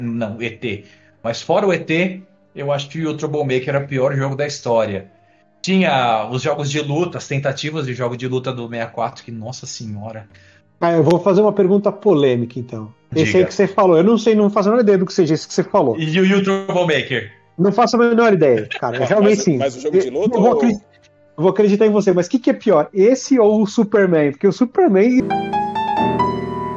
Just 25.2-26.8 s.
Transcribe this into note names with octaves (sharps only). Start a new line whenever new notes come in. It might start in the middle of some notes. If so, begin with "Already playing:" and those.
Already playing: A2 E3 G3
G5
G#5
A5
G#5
E2 B2 G3 A#3 D#4 A5
B5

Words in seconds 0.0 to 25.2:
Não, ET. Mas fora o ET, eu acho que o Yu Yu Troublemaker era o pior jogo da história. Tinha os jogos de luta, as tentativas de jogo de luta do 64, que, nossa senhora. Ah, eu vou fazer uma pergunta polêmica, então. Diga. Esse aí que você falou, eu não sei, não faço a menor ideia do que seja esse que você falou. E o Troublemaker? Não faço a menor ideia, cara. Realmente mas, sim. Mas o jogo de luta. Eu vou, acreditar, vou acreditar em você, mas o que, que é pior? Esse ou o Superman? Porque o Superman,